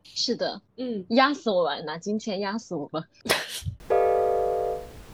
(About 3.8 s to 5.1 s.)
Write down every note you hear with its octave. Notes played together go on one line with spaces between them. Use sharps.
G4 A4 B4 D5 D#5 F5